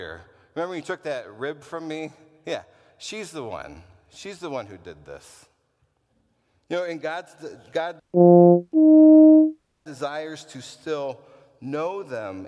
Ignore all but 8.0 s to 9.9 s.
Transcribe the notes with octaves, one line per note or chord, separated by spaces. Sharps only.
F3
D#4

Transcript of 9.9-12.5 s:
desires to still know them